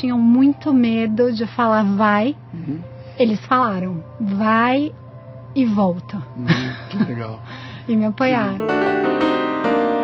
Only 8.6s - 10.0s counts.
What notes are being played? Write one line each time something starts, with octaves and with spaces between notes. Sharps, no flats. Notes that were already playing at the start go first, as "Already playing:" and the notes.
Already playing: G2 D#3 A3
D4 F#4
G4
D4 F#4
C4 D#4
C4 D#4
A#3 D4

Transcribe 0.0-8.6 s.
tinham muito medo de falar vai, uhum. eles falaram vai e volta. Uhum. Que legal. e me apoiaram.